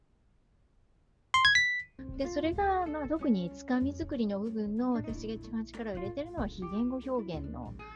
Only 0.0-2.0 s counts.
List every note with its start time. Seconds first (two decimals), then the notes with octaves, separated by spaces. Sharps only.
1.34 C6
1.45 G#6
1.55 B6